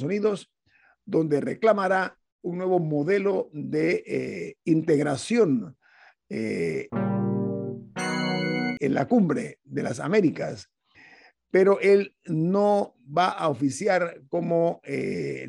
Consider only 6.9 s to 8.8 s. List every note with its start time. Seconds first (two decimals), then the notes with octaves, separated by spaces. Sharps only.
6.92 A#2 C#3 G3
7.96 D#3 F#3 B3 F#6 C7 C#7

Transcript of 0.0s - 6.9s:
Unidos, donde reclamará un nuevo modelo de eh, integración eh,